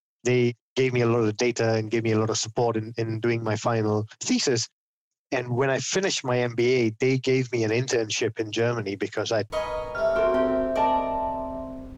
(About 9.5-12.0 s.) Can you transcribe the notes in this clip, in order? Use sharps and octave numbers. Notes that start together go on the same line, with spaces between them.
A#4 B4 D#5 G#5 A#5 C#6
C3 A3 F6
C4 F#4 A4 A#4
C4 G4
A#4 D5 D#5 A5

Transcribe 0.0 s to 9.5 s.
They gave me a lot of data and gave me a lot of support in, in doing my final thesis. And when I finished my MBA, they gave me an internship in Germany because I,